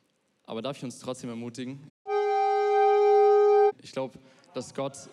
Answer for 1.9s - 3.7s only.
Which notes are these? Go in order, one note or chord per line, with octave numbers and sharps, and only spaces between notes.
G#4 G5